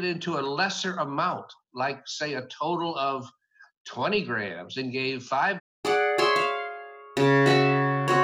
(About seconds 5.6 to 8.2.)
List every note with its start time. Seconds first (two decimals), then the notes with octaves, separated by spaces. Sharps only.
5.85 G#4 D5 F#5
6.18 G#4 C#5 E5 C6
6.36 F5
7.17 C#3
7.46 F#4 E5 G#5 C#6
8.08 C4 F#4 C#5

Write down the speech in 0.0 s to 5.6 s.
into a lesser amount, like say a total of 20 grams, and gave five